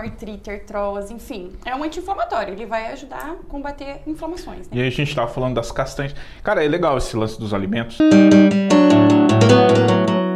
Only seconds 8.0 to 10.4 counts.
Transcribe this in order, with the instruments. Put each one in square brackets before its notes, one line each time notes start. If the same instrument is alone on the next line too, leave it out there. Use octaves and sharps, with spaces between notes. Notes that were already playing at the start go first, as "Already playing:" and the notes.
Already playing: [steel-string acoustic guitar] D#4
G3
G3
G3
F#3 D4
A2
F#3
A2
A#3
F#3 B3
A2
A#3
F#3
F#3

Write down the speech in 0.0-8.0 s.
artrite, artrose, enfim. É um anti-inflamatório, ele vai ajudar a combater inflamações. Né? E aí a gente estava falando das castanhas. Cara, é legal esse lance dos alimentos,